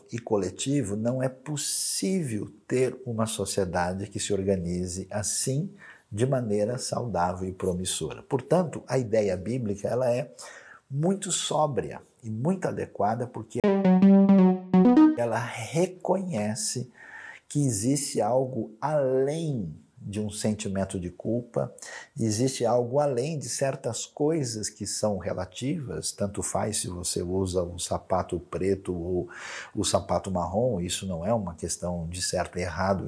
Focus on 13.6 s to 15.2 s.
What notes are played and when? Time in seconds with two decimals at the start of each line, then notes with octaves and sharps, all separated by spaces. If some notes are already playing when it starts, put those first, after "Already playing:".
13.64 G#3
13.68 G3
13.85 F#3
14.02 G3
14.29 G3
14.38 F#3
14.74 F#3
14.85 B3
14.97 D#4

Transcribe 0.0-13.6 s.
e coletivo, não é possível ter uma sociedade que se organize assim de maneira saudável e promissora. Portanto, a ideia bíblica ela é muito sóbria e muito adequada porque